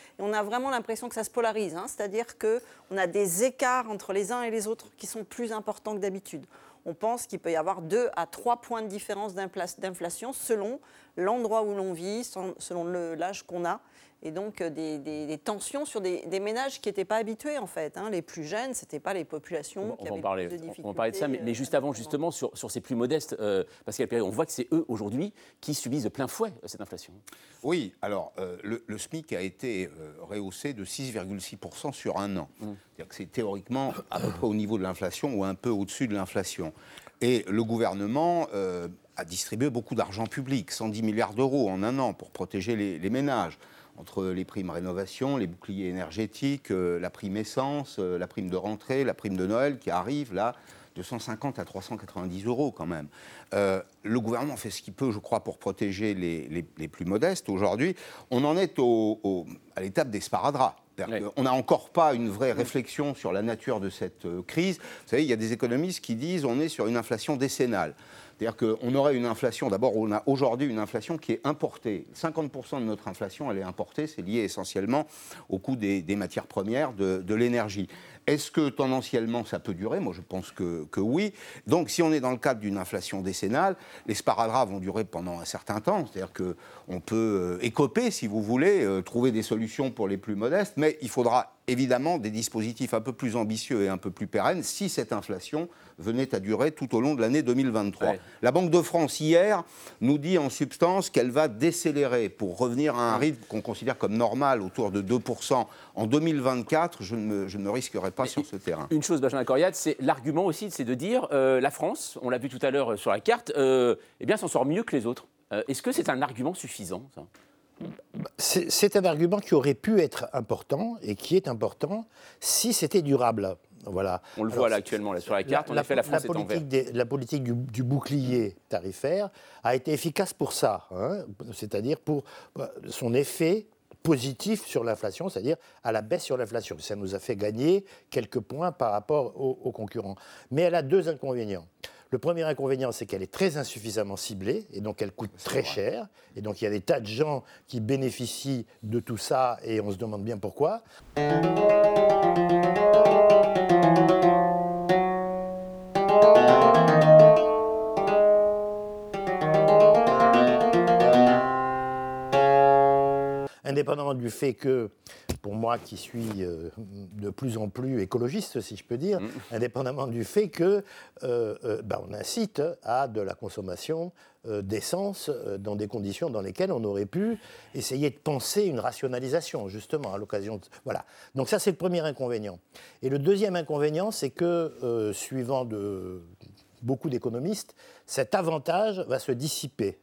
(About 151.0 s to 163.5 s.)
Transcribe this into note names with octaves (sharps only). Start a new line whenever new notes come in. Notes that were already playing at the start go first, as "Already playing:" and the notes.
D3
E3
F#3
G#3
G#3
G#3
G3
G3
F3
F3
F3
F#3
G#3
A3
G3
G#3
G3
G3
F#3
F3
E3
F#3
F#3
F3
F#3
G3
G#3
A3
B2 B3
C3 C4
A#3
E3 E4
D#3 D#4
D#3 D#4
A3
A3
G3
G#3
G3
F#3
D#3
G3
G#3
A3
A#3
C3 C4
A#3
B2 B3
A3
A#3
F3
A#3
B2 B3
B2 B3
C3 C4
C#3 C#4